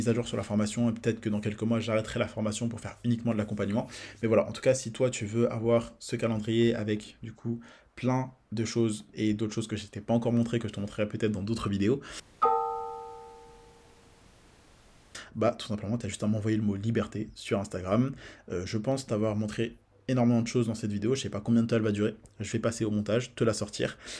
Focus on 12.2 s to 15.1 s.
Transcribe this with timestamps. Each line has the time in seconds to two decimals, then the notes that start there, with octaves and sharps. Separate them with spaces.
12.42 A#4 G5 A5 D#6 E6